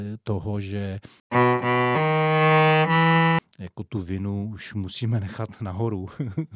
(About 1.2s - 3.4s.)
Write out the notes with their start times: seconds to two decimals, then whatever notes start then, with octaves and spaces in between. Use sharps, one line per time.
1.33 B2
1.63 B2
1.95 D#3
2.88 E3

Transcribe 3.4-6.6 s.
jako tu vinu už musíme nechat nahoru